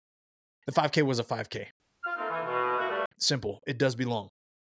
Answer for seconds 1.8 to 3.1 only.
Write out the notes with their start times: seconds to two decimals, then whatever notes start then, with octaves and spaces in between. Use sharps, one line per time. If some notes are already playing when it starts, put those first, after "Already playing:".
2.04 F4 F6
2.17 A3 A#3 C4 D#4 F4
2.29 E3
2.45 B2
2.77 A#3 E4 F#4
2.89 G3 A3